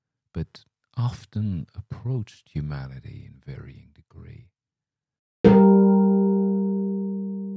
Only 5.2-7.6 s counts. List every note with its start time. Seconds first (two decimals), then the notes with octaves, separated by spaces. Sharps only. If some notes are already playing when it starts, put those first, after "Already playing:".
5.45 G3 A#4